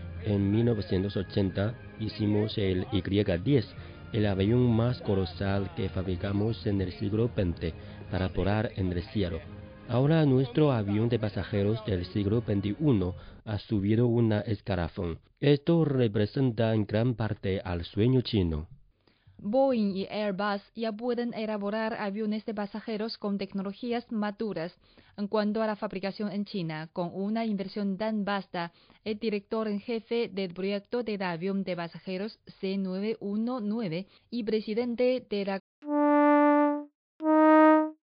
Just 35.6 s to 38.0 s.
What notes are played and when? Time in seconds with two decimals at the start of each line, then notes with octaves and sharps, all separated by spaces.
35.85 D4
37.23 D#4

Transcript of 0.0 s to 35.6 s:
en 1980 hicimos el Y-10, el avión más colosal que fabricamos en el siglo XX para volar en el cielo. Ahora nuestro avión de pasajeros del siglo XXI ha subido una escalafón. Esto representa en gran parte al sueño chino. Boeing y Airbus ya pueden elaborar aviones de pasajeros con tecnologías maduras. En cuanto a la fabricación en China, con una inversión tan vasta, el director en jefe del proyecto del avión de pasajeros C919 y presidente de la